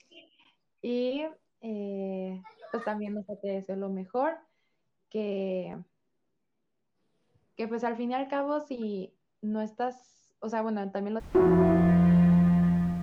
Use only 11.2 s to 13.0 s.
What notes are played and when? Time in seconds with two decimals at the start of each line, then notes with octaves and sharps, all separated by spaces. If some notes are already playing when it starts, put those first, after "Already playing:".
11.35 F2 F3 E4 F#4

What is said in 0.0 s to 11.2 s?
y eh, pues también nos te deseo lo mejor, que, que pues al fin y al cabo si no estás, o sea, bueno, también lo